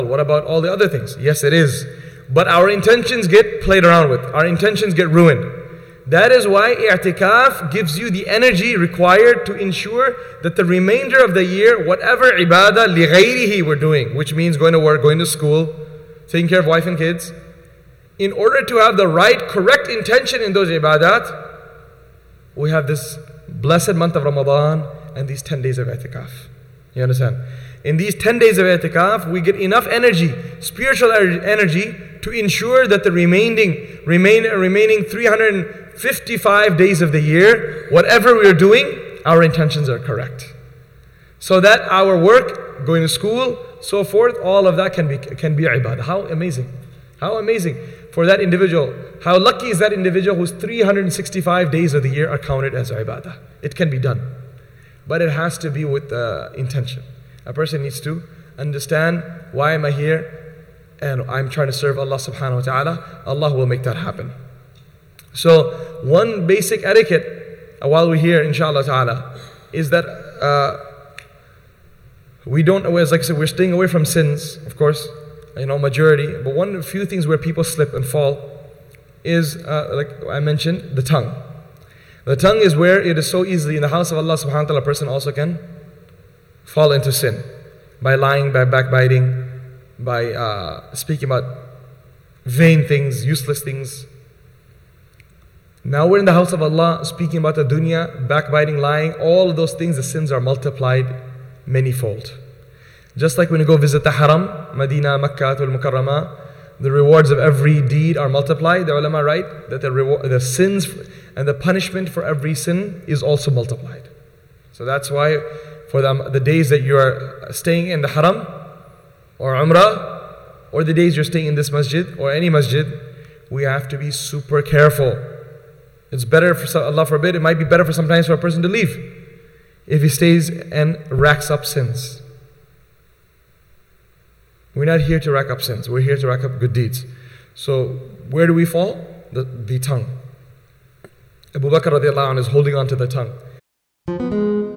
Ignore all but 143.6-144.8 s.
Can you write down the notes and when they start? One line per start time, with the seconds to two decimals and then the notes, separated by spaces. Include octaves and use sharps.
144.08 F3
144.20 B3
144.32 G#3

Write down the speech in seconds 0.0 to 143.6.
What about all the other things? Yes, it is. But our intentions get played around with, our intentions get ruined. That is why i'tikaf gives you the energy required to ensure that the remainder of the year, whatever ibadah lighayrihi we're doing, which means going to work, going to school, taking care of wife and kids, in order to have the right, correct intention in those ibadat, we have this blessed month of Ramadan and these 10 days of i'tikaf. You understand? In these 10 days of i'tikaf, we get enough energy, spiritual er, energy, to ensure that the remaining, remain, remaining 355 days of the year, whatever we are doing, our intentions are correct. So that our work, going to school, so forth, all of that can be, can be ibadah. How amazing! How amazing for that individual. How lucky is that individual whose 365 days of the year are counted as ibadah? It can be done. But it has to be with uh, intention. A person needs to understand why am I here and I'm trying to serve Allah subhanahu wa ta'ala. Allah will make that happen. So, one basic etiquette uh, while we're here, inshallah ta'ala, is that uh, we don't, as like I said, we're staying away from sins, of course you know, majority. But one of the few things where people slip and fall is, uh, like I mentioned, the tongue. The tongue is where it is so easily in the house of Allah subhanahu wa ta'ala, a person also can fall into sin by lying, by backbiting, by uh, speaking about vain things, useless things. Now we're in the house of Allah speaking about the dunya, backbiting, lying, all those things, the sins are multiplied manyfold. Just like when you go visit the Haram, Medina, Makkah, al Mukarramah, the rewards of every deed are multiplied. The ulama write that the, reward, the sins and the punishment for every sin is also multiplied. So that's why for the, the days that you are staying in the haram or umrah or the days you're staying in this masjid or any masjid, we have to be super careful. It's better for Allah forbid, it might be better for sometimes for a person to leave if he stays and racks up sins. We're not here to rack up sins, we're here to rack up good deeds. So, where do we fall? The, the tongue. Abu Bakr radiallahu anh is holding on to the tongue.